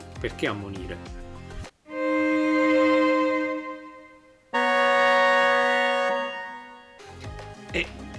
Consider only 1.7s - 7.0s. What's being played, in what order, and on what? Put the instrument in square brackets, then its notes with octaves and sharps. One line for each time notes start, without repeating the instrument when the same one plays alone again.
[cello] D#4 C5
[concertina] B3 C#5 A#5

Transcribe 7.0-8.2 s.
E